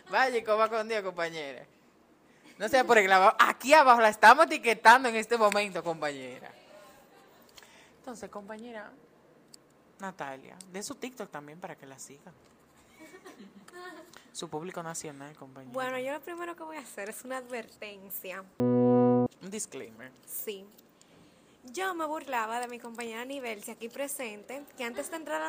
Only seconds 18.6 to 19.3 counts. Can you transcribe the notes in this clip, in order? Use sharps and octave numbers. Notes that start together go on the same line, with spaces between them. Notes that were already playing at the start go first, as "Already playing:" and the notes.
Already playing: B2 B3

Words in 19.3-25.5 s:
Un disclaimer. Sí. Yo me burlaba de mi compañera Nivelsi aquí presente, que antes de entrar a la